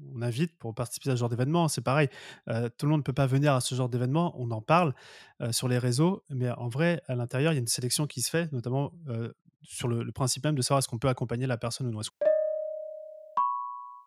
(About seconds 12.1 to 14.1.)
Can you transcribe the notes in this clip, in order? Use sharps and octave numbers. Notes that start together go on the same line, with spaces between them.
D5 D#5
B5 C#6